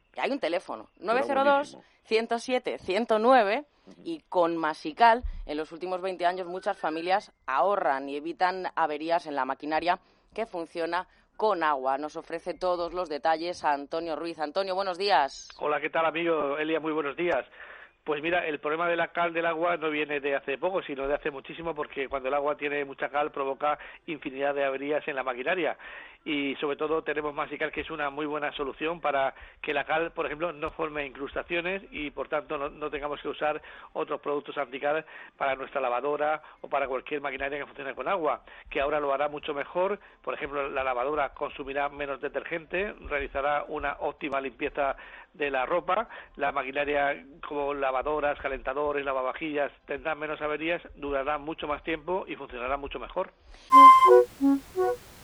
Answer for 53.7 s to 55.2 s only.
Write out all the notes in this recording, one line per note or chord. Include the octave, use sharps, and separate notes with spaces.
C#4 C6
F#4 B4
C#4
F#4 B4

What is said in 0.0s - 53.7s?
Que hay un teléfono, buenísimo. 902-107-109, y con Masical, en los últimos 20 años, muchas familias ahorran y evitan averías en la maquinaria que funciona con agua. Nos ofrece todos los detalles a Antonio Ruiz. Antonio, buenos días. Hola, ¿qué tal, amigo? Elia, muy buenos días. Pues mira, el problema de la cal del agua no viene de hace poco, sino de hace muchísimo, porque cuando el agua tiene mucha cal provoca infinidad de averías en la maquinaria. Y sobre todo tenemos Masical, que es una muy buena solución para que la cal, por ejemplo, no forme incrustaciones y por tanto no, tengamos que usar otros productos antical para nuestra lavadora o para cualquier maquinaria que funcione con agua, que ahora lo hará mucho mejor. Por ejemplo, la lavadora consumirá menos detergente, realizará una óptima limpieza de la ropa, la maquinaria como lavadoras, calentadores, lavavajillas tendrán menos averías, durarán mucho más tiempo y funcionarán mucho mejor.